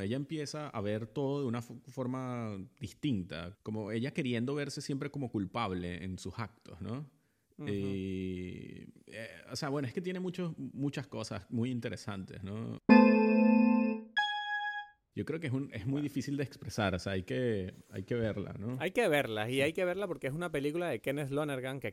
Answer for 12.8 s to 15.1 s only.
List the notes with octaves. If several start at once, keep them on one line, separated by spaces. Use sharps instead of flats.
A3 B3 C5 A5 D#7 E7
G#5 G#6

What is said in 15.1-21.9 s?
Yo creo que es, un, es muy difícil de expresar, o sea, hay que, hay que verla, ¿no? Hay que verla, y hay que verla porque es una película de Kenneth Lonergan, que